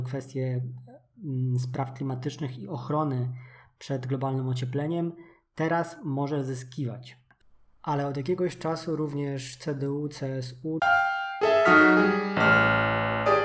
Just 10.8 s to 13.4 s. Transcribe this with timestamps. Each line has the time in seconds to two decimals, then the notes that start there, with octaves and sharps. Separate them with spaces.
10.82 F5 G5 F6
11.41 G#4 A4 E5
11.65 F#3 D#4 F#4 D#6 F6 B6
11.97 G3 G#4
12.36 A1 F6
13.26 G4 G#4 D5 D#6